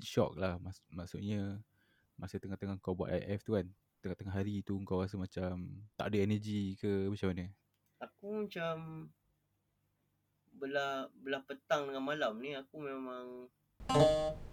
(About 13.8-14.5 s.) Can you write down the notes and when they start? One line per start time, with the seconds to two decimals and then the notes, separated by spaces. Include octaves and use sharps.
13.90 C4
13.95 D3
14.00 D#3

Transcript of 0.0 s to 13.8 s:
shock lah. Mas, maksudnya masa tengah-tengah kau buat IF tu kan, tengah-tengah hari tu kau rasa macam tak ada energy ke macam mana? Aku macam belah belah petang dengan malam ni aku memang